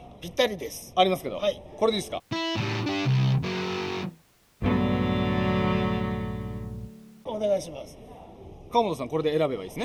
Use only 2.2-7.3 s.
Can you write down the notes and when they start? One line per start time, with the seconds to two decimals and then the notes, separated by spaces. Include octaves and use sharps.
2.32 E4
2.56 A2 G3
2.86 D4 G4
3.05 C2
3.44 F#3 A#3
4.62 A#1 G2 D3 F#3 A3 B3